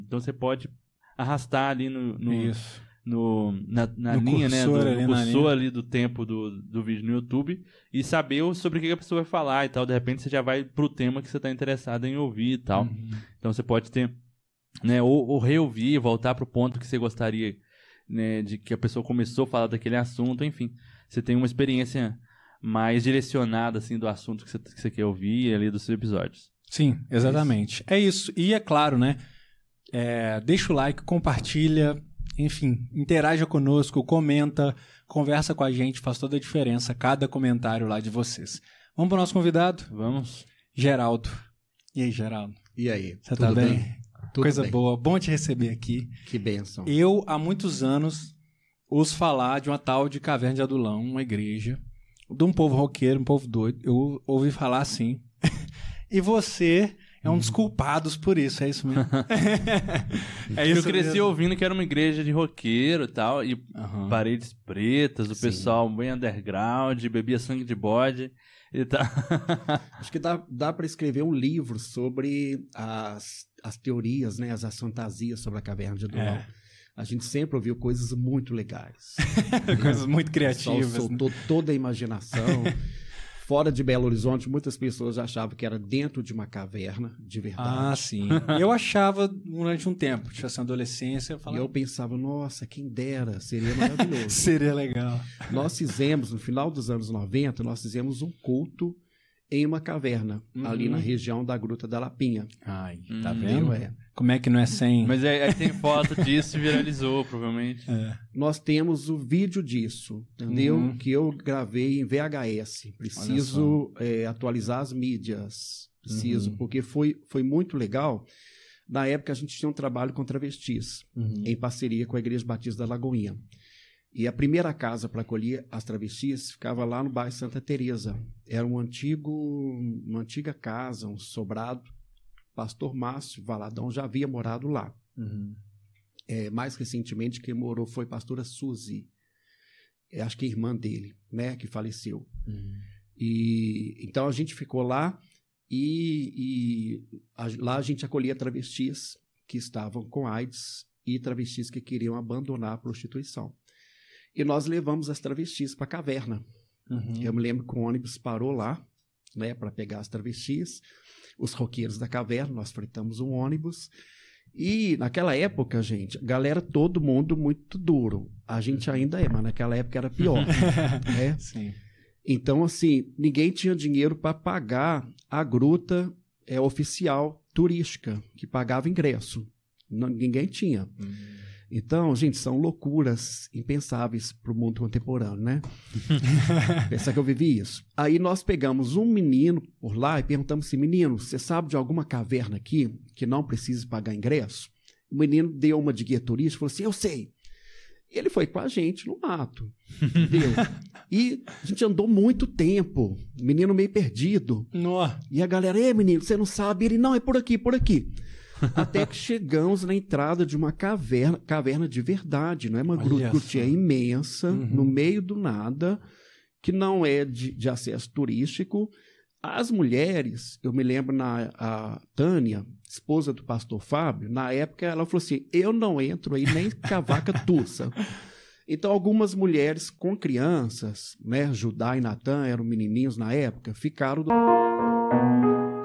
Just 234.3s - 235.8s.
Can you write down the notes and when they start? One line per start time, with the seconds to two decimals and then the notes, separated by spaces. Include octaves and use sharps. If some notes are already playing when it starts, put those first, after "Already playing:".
Already playing: A#3
234.47 F4
234.79 A#3
235.11 B2
235.43 G#4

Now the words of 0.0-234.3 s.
Então você pode arrastar ali no, no, Isso. No- na, na No linha, né? Do, no ali na cursor linha. ali do tempo do, do vídeo no YouTube e saber sobre o que a pessoa vai falar e tal. De repente você já vai pro tema que você tá interessado em ouvir e tal. Uhum. Então você pode ter, né, ou, ou reouvir, voltar pro ponto que você gostaria, né, de que a pessoa começou a falar daquele assunto, enfim. Você tem uma experiência mais direcionada, assim, do assunto que você, que você quer ouvir ali dos seus episódios. Sim, exatamente. É isso. E é claro, né? é, deixa o like, compartilha, enfim, interaja conosco, comenta, conversa com a gente, faz toda a diferença cada comentário lá de vocês. Vamos para o nosso convidado, Vamos? Geraldo. E aí, Geraldo? E aí? Você tá bem? Tudo Coisa bem. boa, bom te receber aqui. Que bênção. Eu, há muitos anos, ouço falar de uma tal de Caverna de Adulão, uma igreja, de um povo roqueiro, um povo doido. Eu ouvi falar assim. e você é um dos culpados por isso, é isso mesmo? é eu cresci mesmo? ouvindo que era uma igreja de roqueiro e tal, e Aham. paredes pretas, o Sim. pessoal bem underground, bebia sangue de bode e tal. Acho que dá, dá para escrever um livro sobre as, as teorias, né, as, as fantasias sobre a caverna de Adulão. É. A gente sempre ouviu coisas muito legais. Coisas muito criativas. né? soltou toda a imaginação. Fora de Belo Horizonte, muitas pessoas achavam que era dentro de uma caverna, de Ah, verdade. sim. Eu achava durante um tempo, tinha essa adolescência, eu e falava, eu pensava, nossa, quem dera, seria maravilhoso. seria legal. Nós fizemos, no final dos anos 90, nós fizemos um culto em uma caverna, Uhum. ali na região da Gruta da Lapinha. Ai, tá Hum, vendo? É. Como é que não é sem? Mas aí, aí tem foto disso e viralizou, provavelmente. É. Nós temos o vídeo disso, entendeu? Uhum. Que eu gravei em VHS. Preciso é, atualizar as mídias. Preciso, Uhum. porque foi, foi muito legal. Na época, a gente tinha um trabalho com travestis, Uhum. em parceria com a Igreja Batista da Lagoinha. E a primeira casa para acolher as travestis ficava lá no bairro Santa Teresa. Era um antigo, uma antiga casa, um sobrado. Pastor Márcio Valadão já havia morado lá. Uhum. É, mais recentemente, quem morou foi a pastora Suzy. É, acho que é irmã dele, né, que faleceu. Uhum. E então a gente ficou lá e, e a- lá a gente acolhia travestis que estavam com AIDS e travestis que queriam abandonar a prostituição. E nós levamos as travestis para a caverna. Uhum. Eu me lembro que o ônibus parou lá, né, para pegar as travestis, os roqueiros da caverna, nós fretamos um ônibus. E naquela época, gente, galera, todo mundo muito duro. A gente ainda é, mas naquela época era pior. né? Sim. Então, assim, ninguém tinha dinheiro para pagar a gruta é, oficial turística, que pagava ingresso. Não- ninguém tinha. Então, gente, são loucuras impensáveis para o mundo contemporâneo, né? Pensar que eu vivi isso. Aí nós pegamos um menino por lá e perguntamos assim, menino, você sabe de alguma caverna aqui que não precisa pagar ingresso? O menino deu uma de guia turística e falou assim, eu sei. Ele foi com a gente no mato, entendeu? e a gente andou muito tempo, menino meio perdido. Nó. E a galera, ei menino, você não sabe? Ele, não, é por aqui, por aqui. Até que chegamos na entrada de uma caverna, caverna de verdade, não é uma grutinha imensa, Uhum. no meio do nada, que não é de, de acesso turístico. As mulheres, eu me lembro na a Tânia, esposa do pastor Fábio, na época ela falou assim: eu não entro aí nem cavaca tussa. Então, algumas mulheres com crianças, né, Judá e Natan eram menininhos na época, ficaram do